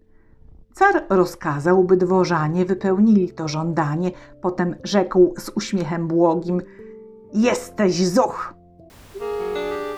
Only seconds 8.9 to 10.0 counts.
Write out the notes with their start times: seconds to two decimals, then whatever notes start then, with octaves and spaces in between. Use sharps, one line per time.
9.14 G4
9.20 A#3 G#4
9.37 F#3
9.54 D4
9.72 G4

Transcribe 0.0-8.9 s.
Car rozkazał, by dworzanie wypełnili to żądanie, potem rzekł z uśmiechem błogim: Jesteś zuch!